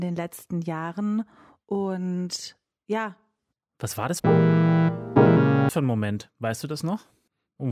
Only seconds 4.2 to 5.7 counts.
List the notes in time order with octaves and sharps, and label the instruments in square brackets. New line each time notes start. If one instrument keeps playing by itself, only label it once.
[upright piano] A#2 G#3 E4 G4 A#4 [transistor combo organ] E3
[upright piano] A#2 G#3 E4 G4 A#4 [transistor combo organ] C#3
[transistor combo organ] E3
C#3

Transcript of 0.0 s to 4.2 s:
den letzten Jahren. Und ja. Was war das